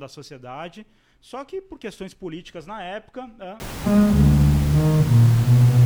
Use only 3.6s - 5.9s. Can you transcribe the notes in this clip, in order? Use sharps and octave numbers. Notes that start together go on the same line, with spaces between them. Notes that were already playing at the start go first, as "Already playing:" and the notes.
G#3
D2
D#3
A#2
B2